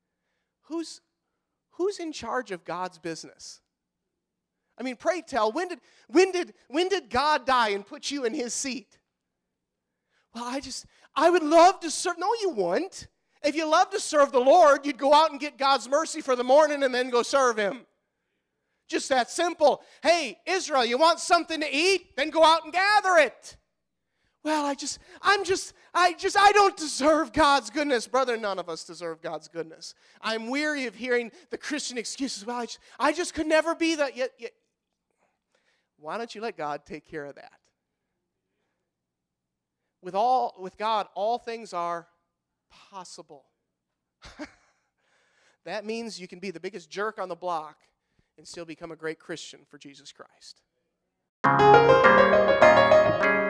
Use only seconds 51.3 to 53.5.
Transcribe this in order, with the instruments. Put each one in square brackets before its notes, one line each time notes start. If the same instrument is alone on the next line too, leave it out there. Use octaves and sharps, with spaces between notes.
[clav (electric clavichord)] C#3 F3 G#3 C4
[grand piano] G#4
A#4
C5
[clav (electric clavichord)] G3 A#3 F4 G#4 [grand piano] C5
[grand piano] C#5
D#5
C#5
[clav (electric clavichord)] A#2 G3 C#4 F4 [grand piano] D#5
[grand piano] C#5
D#5
D#5
[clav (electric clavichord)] G3 C#4 G#4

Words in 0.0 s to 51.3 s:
Who's, who's in charge of God's business? I mean, pray tell, when did, when, did, when did God die and put you in his seat? Well, I just, I would love to serve. No, you wouldn't. If you love to serve the Lord, you'd go out and get God's mercy for the morning and then go serve him. Just that simple. Hey, Israel, you want something to eat? Then go out and gather it. Well, I just, I'm just, I just, I don't deserve God's goodness. Brother, none of us deserve God's goodness. I'm weary of hearing the Christian excuses. Well, I just, I just could never be that. Yet, yet, why don't you let God take care of that? With all, with God, all things are possible. that means you can be the biggest jerk on the block and still become a great Christian for Jesus Christ.